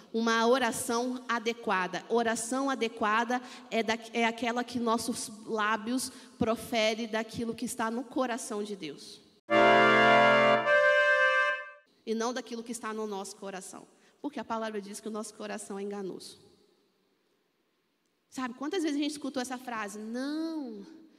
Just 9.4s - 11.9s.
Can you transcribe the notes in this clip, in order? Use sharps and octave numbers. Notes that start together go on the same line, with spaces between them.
C3 A3 E4 D5 F5
C5 D5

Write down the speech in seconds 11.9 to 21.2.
e não daquilo que está no nosso coração, porque a palavra diz que o nosso coração é enganoso. Sabe quantas vezes a gente escutou essa frase? Não.